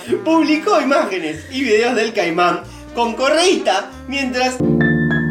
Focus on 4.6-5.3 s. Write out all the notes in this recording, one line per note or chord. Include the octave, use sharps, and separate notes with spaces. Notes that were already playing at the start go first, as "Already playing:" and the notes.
Already playing: D#2 D3 F3
A6
G#6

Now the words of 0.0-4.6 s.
publicó imágenes y videos del caimán con correíta mientras